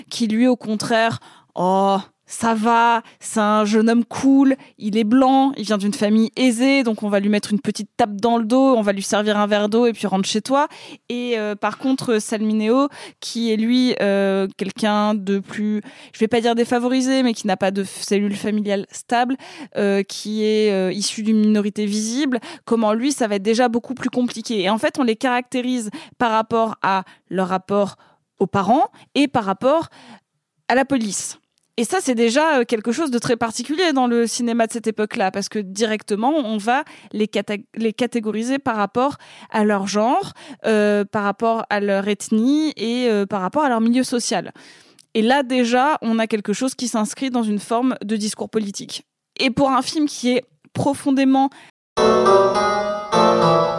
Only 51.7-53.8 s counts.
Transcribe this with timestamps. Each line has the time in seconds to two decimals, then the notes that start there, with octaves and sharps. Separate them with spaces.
51.97 B2 F#3 A3 A4
52.26 G3 G4
52.55 G#3 G#4
53.12 A#2 F3 A3 A4
53.42 E3 E4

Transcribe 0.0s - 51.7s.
qui lui, au contraire, oh ça va, c'est un jeune homme cool, il est blanc, il vient d'une famille aisée, donc on va lui mettre une petite tape dans le dos, on va lui servir un verre d'eau et puis rentre chez toi. Et euh, par contre, Salmineo, qui est lui euh, quelqu'un de plus, je vais pas dire défavorisé, mais qui n'a pas de cellule familiale stable, euh, qui est issu d'une minorité visible, comment lui, ça va être déjà beaucoup plus compliqué. Et en fait, on les caractérise par rapport à leur rapport aux parents et par rapport à la police. Et ça, c'est déjà euh, quelque chose de très particulier dans le cinéma de cette époque-là, parce que directement, on va les, catégoriser par rapport à leur genre, euh, par rapport à leur ethnie et euh, par rapport à leur milieu social. Et là, déjà, on a quelque chose qui s'inscrit dans une forme de discours politique. Et pour un film qui est profondément